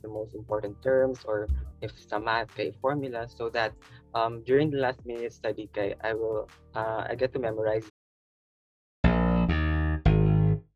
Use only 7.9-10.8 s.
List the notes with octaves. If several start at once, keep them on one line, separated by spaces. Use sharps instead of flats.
A#1
D#2
G#1